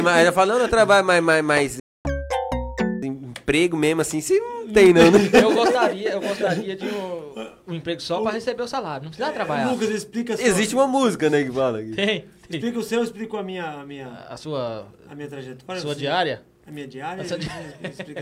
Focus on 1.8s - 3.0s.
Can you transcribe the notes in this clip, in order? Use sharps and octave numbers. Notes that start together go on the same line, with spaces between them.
C#2 C#5 G6
B4 C5 F#5 G5 A5
B1 C5 A#5
F#3 A3 F#4 B4 A6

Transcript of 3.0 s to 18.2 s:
emprego mesmo assim, você não tem não, né? Eu gostaria, eu gostaria de um, um emprego só pra receber o salário, não precisa trabalhar. Lucas, explica sua, Existe uma música, né, que fala aqui. Tem, tem. Explica o seu, eu explico a minha, a minha, A sua, a minha trajetória. sua diária? A minha diária, explica